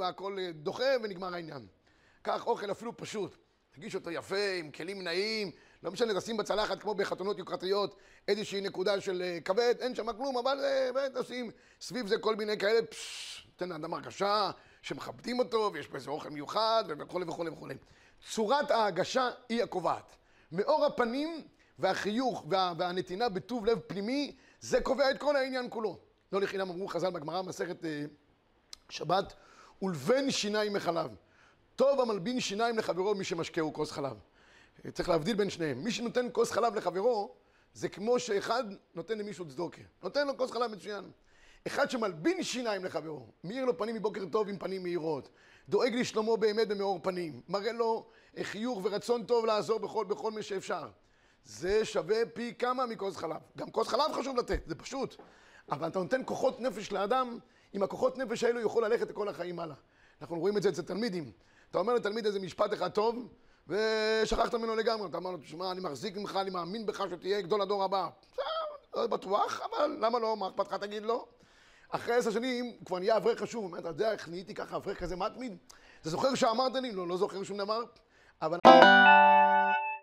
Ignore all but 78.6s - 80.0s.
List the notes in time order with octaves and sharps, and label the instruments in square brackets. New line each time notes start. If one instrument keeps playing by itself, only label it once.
[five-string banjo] F3 C4 E4 [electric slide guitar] B3 G5
[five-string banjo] G3 [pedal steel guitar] F#5
[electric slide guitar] A5